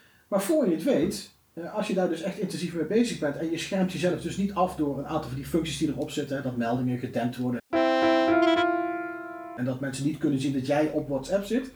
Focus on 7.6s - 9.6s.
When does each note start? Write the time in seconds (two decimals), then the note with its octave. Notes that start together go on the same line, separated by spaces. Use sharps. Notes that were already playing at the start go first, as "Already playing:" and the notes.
7.73 C4 E4
8.02 E4
8.28 E4
8.31 F4
8.42 F4
8.46 E4
8.56 E4 F4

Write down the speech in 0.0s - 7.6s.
Maar voor je het weet, als je daar dus echt intensief mee bezig bent en je schermt jezelf dus niet af door een aantal van die functies die erop zitten, hè, dat meldingen gedempt worden